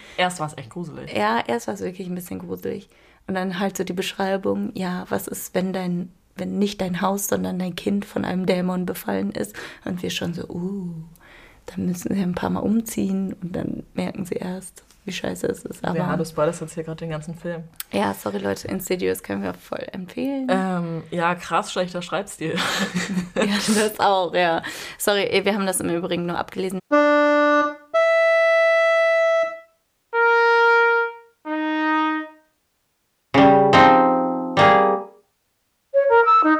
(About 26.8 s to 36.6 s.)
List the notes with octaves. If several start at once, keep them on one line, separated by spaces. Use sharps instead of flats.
D4
E5
A#4
D#4
C#3 G3
F3 C4 D#4
G3 A#3 G#4
C#5
A#4
E6
D#4